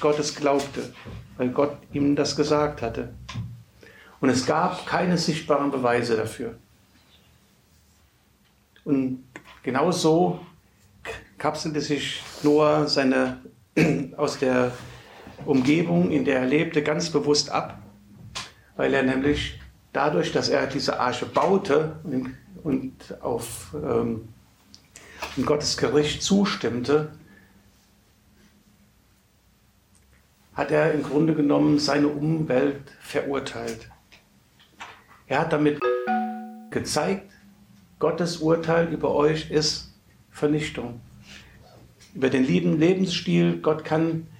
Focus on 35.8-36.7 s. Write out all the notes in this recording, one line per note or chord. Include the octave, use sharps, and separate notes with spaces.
F#4 B4
A3 F#5